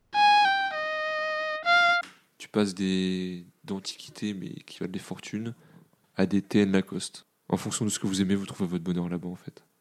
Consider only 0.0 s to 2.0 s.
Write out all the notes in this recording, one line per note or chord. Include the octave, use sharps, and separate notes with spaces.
G#5
G5
D#5
F5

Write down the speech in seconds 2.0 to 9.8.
Tu passes des d'antiquités mais qui valent des fortunes à des TN Lacoste. En fonction de ce que vous aimez, vous trouvez votre bonheur là-bas en fait.